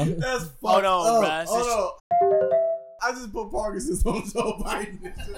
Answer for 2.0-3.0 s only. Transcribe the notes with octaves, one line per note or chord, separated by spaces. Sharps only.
F5
G4
D#5
C5
E5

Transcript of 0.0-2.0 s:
That's fucked Hold on, up. bruh. Hold on.